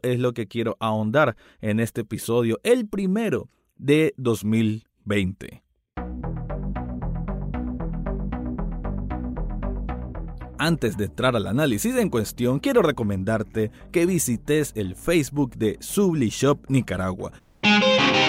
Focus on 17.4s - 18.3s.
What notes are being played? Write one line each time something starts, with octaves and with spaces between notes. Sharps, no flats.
G#3
C5
E2 C#3
D#4 G4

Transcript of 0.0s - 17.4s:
es lo que quiero ahondar en este episodio, el primero de 2020. Antes de entrar al análisis en cuestión, quiero recomendarte que visites el Facebook de Subli Shop Nicaragua.